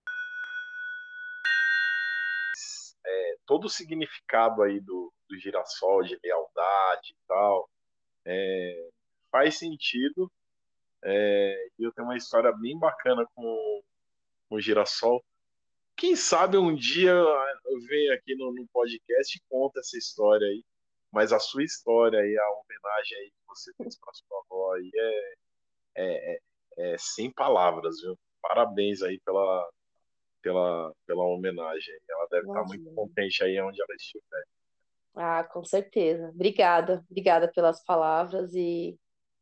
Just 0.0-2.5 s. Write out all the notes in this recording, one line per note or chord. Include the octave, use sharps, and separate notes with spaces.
F#6
F#6
F#6 G6 A#6 F7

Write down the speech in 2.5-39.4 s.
é, todo o significado aí do, do girassol, de lealdade e tal, é, faz sentido. É, eu tenho uma história bem bacana com, com o girassol. Quem sabe um dia eu venho aqui no, no podcast e conto essa história aí. Mas a sua história aí, a homenagem aí que você fez para sua avó aí é, é, é, é sem palavras, viu? Parabéns aí pela, pela, pela homenagem. Ela deve estar muito contente aí onde ela estiver. Ah, com certeza. Obrigada, obrigada pelas palavras e